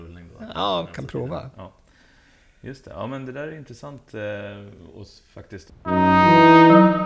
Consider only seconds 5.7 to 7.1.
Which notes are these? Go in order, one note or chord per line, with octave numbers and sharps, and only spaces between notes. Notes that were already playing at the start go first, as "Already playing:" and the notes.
F#2 D#4
E3
F#3